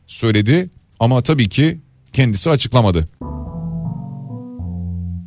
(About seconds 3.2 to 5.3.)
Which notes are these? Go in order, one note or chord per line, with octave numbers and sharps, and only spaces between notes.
D2 B3
F1 E3
A#2 C#3 F#3
B3
F2